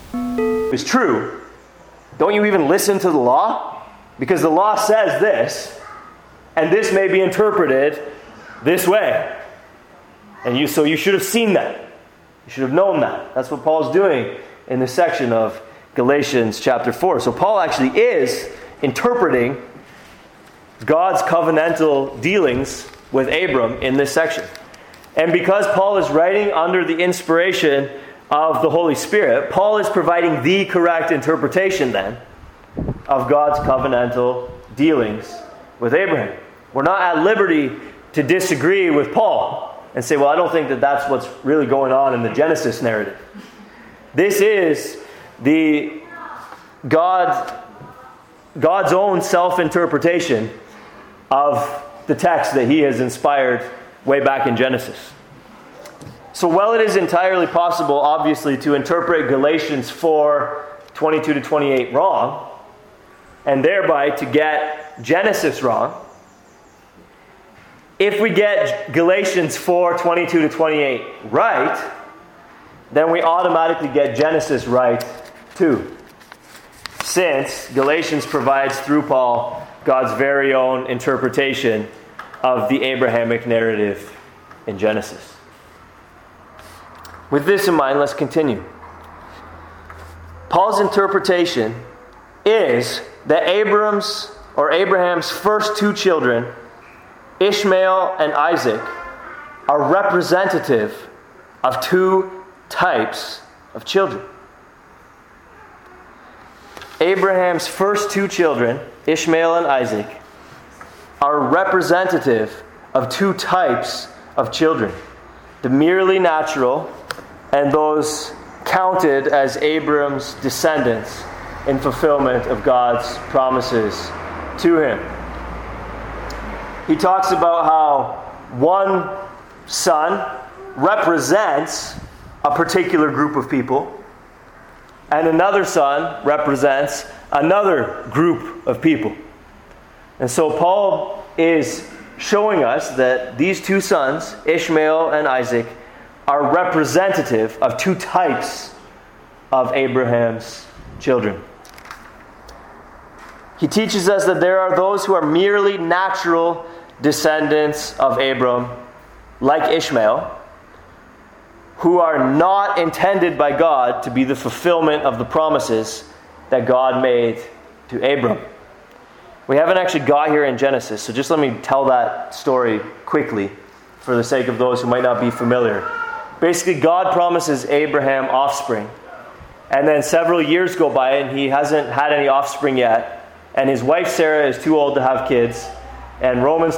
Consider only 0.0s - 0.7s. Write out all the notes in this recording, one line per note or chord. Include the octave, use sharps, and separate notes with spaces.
B3
A4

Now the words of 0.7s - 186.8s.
is true. Don't you even listen to the law? Because the law says this, and this may be interpreted this way. And you, so you should have seen that. You should have known that. That's what Paul's doing in this section of Galatians chapter 4. So Paul actually is interpreting God's covenantal dealings with Abram in this section. And because Paul is writing under the inspiration of the Holy Spirit, Paul is providing the correct interpretation then of God's covenantal dealings with Abraham. We're not at liberty to disagree with Paul and say, well, I don't think that that's what's really going on in the Genesis narrative. This is the God, God's own self interpretation of the text that he has inspired way back in Genesis. So, while it is entirely possible, obviously, to interpret Galatians 4 22 to 28 wrong, and thereby to get Genesis wrong, if we get Galatians 4 22 to 28 right, then we automatically get Genesis right too. Since Galatians provides through Paul God's very own interpretation of the Abrahamic narrative in Genesis. With this in mind, let's continue. Paul's interpretation is that Abram's or Abraham's first two children, Ishmael and Isaac, are representative of two types of children. Abraham's first two children, Ishmael and Isaac, are representative of two types of children the merely natural and those counted as Abram's descendants in fulfillment of God's promises to him. He talks about how one son represents a particular group of people, and another son represents another group of people. And so Paul is showing us that these two sons, Ishmael and Isaac, are representative of two types of Abraham's children. He teaches us that there are those who are merely natural descendants of Abram, like Ishmael, who are not intended by God to be the fulfillment of the promises that God made to Abram. We haven't actually got here in Genesis, so just let me tell that story quickly for the sake of those who might not be familiar. Basically, God promises Abraham offspring, and then several years go by and he hasn't had any offspring yet, and his wife Sarah is too old to have kids. And Romans